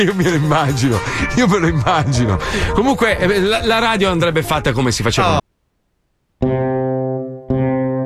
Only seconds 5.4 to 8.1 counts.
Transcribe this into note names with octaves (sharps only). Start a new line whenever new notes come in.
C3
C3